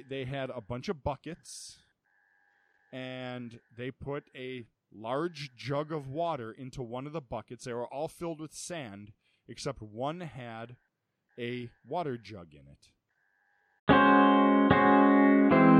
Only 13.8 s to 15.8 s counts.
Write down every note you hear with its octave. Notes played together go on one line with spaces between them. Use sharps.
G#3 C#4 F#4 C5
G#3 C#4 F#4 C5
E3 G#3 C4 E4 C5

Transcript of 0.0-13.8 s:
they had a bunch of buckets and they put a large jug of water into one of the buckets. They were all filled with sand, except one had a water jug in it.